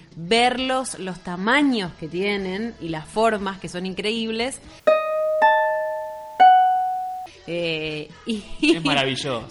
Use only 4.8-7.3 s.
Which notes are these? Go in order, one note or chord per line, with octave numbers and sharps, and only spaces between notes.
D#5
A5
F#5